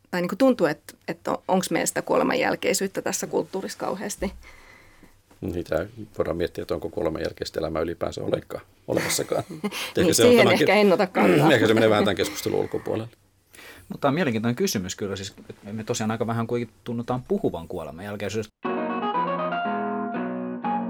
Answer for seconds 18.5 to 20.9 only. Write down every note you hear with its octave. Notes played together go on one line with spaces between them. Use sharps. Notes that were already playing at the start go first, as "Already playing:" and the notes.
B2 F#3 A#3 F#4
D#4
F#4
G#4
F2 F3 B3 B4
C#5
D#5
F5
B2 G#3 B3
B2 F#3 B3
B2 F#3 A#3 G#5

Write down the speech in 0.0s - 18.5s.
tai niin kuin tuntuu, että, että onko meillä sitä kuoleman jälkeisyyttä tässä kulttuurissa kauheasti. Niitä voidaan miettiä, että onko kuoleman jälkeistä elämää ylipäänsä olekaan, olemassakaan. niin, se siihen ehkä en ota kantaa. ehkä se menee vähän tämän keskustelun ulkopuolelle. No, tämä on mielenkiintoinen kysymys kyllä. Siis, me tosiaan aika vähän kuitenkin tunnutaan puhuvan kuoleman jälkeisyydessä.